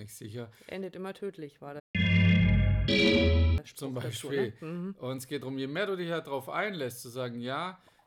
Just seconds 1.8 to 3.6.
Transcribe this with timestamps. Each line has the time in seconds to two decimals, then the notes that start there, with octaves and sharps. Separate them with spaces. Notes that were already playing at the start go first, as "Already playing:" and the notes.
1.95 G2 F3 G#3
2.39 G#1 G2 C#3
2.88 G3 A#3 B3 E4 G#4 C#5
3.13 E2